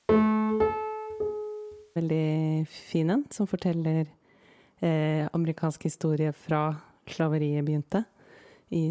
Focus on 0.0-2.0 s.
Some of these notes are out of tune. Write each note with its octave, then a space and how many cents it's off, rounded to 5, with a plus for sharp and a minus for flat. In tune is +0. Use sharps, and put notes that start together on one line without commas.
A3 -30
A4 -30
G#4 +30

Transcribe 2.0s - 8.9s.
veldig fin en, som forteller uh, amerikansk historie fra slaveriet begynte i